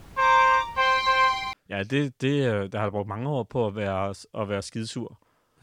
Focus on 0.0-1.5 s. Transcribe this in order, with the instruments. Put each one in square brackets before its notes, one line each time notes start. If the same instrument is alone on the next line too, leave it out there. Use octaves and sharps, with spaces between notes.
[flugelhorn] C5 [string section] A#5 D6
[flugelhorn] C5 [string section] G5 C6
[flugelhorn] C5